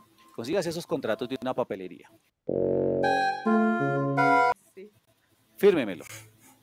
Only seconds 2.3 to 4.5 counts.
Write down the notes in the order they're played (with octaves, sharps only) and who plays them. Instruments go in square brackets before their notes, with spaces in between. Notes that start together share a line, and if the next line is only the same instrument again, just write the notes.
[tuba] F#1
[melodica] G5 G#5
[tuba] A3 [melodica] F4
[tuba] C#3
[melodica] B4 F5 F#5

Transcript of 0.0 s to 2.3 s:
Consigas esos contratos de una papelería.